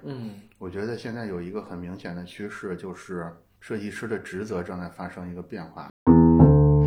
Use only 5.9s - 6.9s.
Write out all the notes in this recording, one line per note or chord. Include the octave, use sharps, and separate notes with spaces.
E2
D2